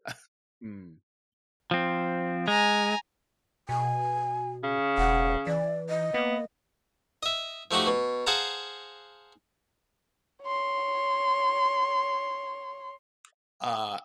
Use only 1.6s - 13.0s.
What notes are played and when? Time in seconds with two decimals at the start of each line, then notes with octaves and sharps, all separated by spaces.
1.71 F3 C4
2.48 G#3 G#5 A#5
3.69 B2 G#5
4.63 C#3
4.98 E1 F#5
5.47 E3 D5
5.89 D#5
6.14 A#3 B3
7.23 D#5 E5
7.71 F3 A3 D#4 F#4 G4
7.87 B2
8.27 G#4 C5 F5 F#5 A5 A#5
10.43 C#5 C6